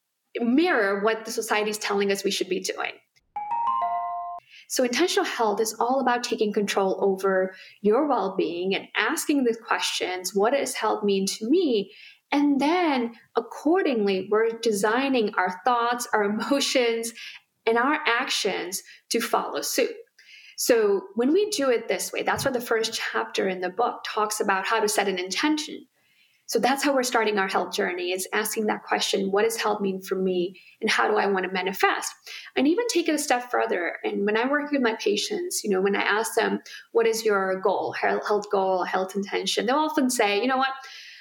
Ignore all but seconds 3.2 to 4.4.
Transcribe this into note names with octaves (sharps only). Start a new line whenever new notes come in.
G#5
A#5
C6
F5